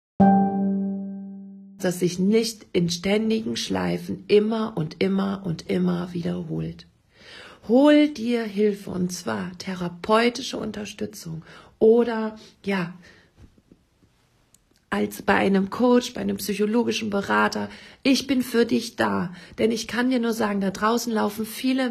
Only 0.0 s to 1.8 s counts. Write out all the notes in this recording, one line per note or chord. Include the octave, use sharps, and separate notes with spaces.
G3 G5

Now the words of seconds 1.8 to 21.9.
das sich nicht in ständigen Schleifen immer und immer und immer wiederholt. Hol dir Hilfe und zwar therapeutische Unterstützung oder ja, als bei einem Coach, bei einem psychologischen Berater. Ich bin für dich da. Denn ich kann dir nur sagen, da draußen laufen viele